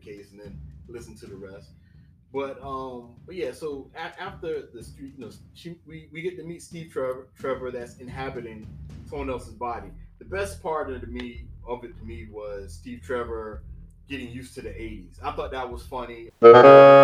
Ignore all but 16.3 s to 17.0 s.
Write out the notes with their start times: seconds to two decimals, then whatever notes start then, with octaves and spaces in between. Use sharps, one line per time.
16.44 A#2
16.54 B2
16.63 C#3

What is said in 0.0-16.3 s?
case and then listen to the rest. But um, but yeah. So a- after the street, you know, she, we we get to meet Steve Trevor, Trevor that's inhabiting someone else's body. The best part of the me of it to me was Steve Trevor getting used to the 80s. I thought that was funny.